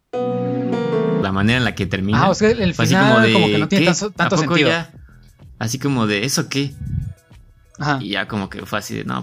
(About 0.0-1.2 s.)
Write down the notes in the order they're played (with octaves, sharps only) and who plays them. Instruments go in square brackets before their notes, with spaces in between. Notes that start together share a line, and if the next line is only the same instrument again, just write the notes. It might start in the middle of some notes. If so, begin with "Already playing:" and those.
[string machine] B2 F#3 A#3 C#4 [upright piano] B3
[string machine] C#3 E3 G3 C4 [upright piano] A#3
[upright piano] A3